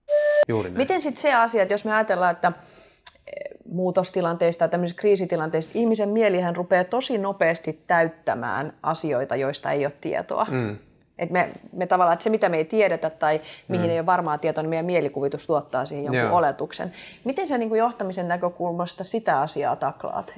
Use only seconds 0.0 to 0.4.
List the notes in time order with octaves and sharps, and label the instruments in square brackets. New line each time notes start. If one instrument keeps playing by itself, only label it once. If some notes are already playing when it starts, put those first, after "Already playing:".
[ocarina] D5